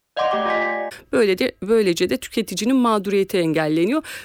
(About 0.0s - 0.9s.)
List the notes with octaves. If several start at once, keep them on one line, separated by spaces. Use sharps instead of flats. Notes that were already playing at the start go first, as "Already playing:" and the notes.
D5 D#5 F5 F#5 C6 D6
A3 G4 G5 D6
F4 D5 D#5 G#5 B6